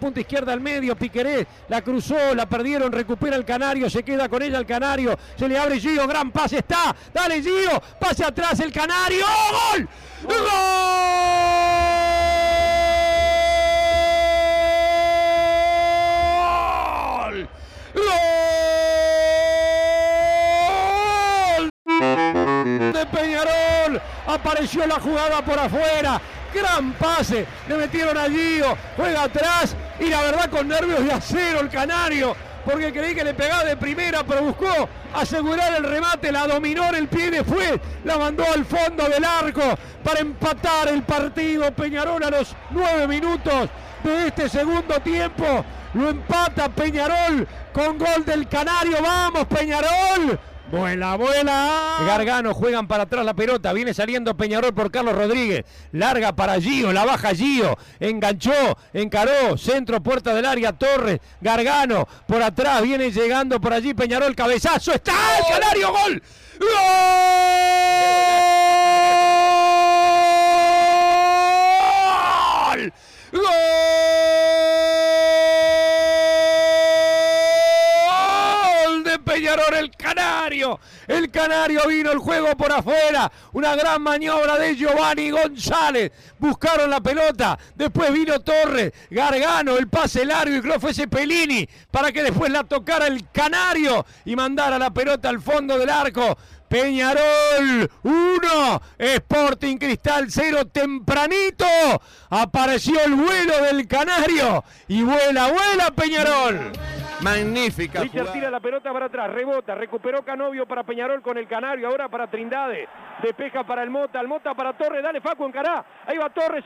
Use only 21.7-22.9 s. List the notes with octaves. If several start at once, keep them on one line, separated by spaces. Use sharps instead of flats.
E4
C3
E3
F2
C#3
B2
A#2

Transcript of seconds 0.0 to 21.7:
punta izquierda al medio. Piqueré la cruzó, la perdieron, recupera el Canario, se queda con ella el Canario. Se le abre Gio, gran pase está. Dale Gio, pase atrás el Canario. ¡Gol! ¡Gol! ¡Gol